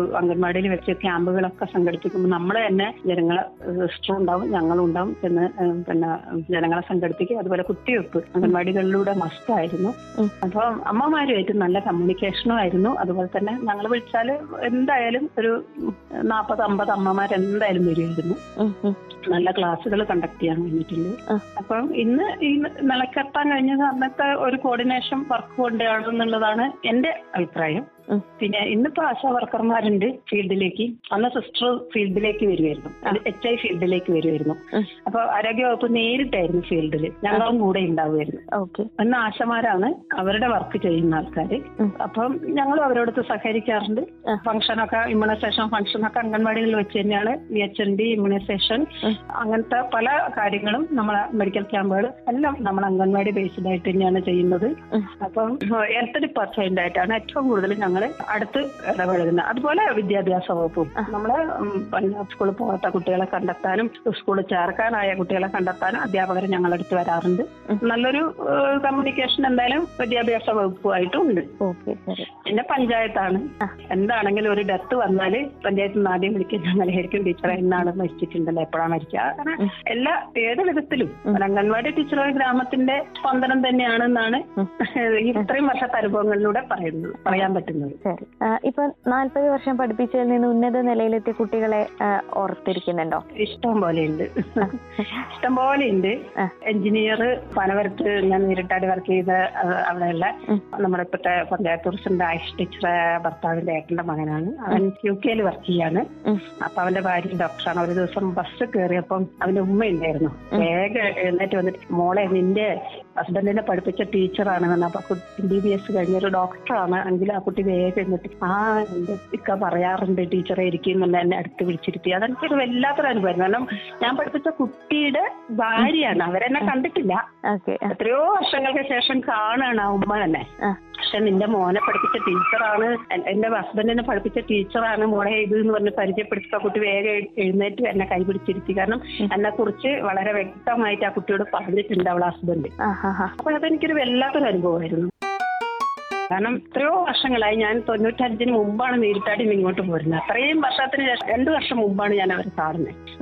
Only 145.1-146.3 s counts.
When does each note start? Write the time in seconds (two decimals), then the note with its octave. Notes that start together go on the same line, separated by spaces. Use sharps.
145.22 G4
145.40 F#5
145.61 A#4
145.80 C#6
145.97 D5
146.11 G4